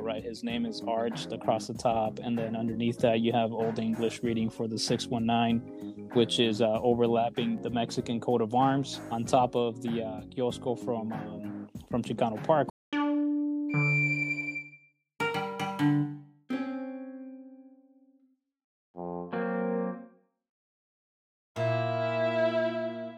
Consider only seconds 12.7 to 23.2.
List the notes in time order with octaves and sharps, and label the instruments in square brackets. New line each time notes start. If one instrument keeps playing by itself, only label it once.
[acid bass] D4
[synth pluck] D3 [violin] D7
[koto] A#4
G3
G3
D3
[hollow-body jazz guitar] C4 C#4
[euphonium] F2
[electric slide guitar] F#3 A#3 C4 [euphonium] A#4
[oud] A#2 [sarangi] E4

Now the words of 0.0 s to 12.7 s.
Right, his name is arched across the top, and then underneath that you have Old English reading for the six one nine, which is uh, overlapping the Mexican coat of arms on top of the uh, kiosco from um, from Chicano Park.